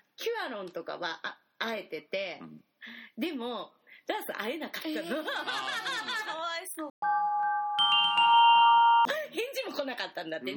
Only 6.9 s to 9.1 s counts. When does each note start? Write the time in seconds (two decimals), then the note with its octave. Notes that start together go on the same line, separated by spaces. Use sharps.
7.02 G#5 D6 G6
7.40 G#5 D6 G6
7.78 A#5 D6 F6 G7
7.92 F7
8.04 G7
8.17 A#5 D6 F6 F7
8.55 A#5 D6 F6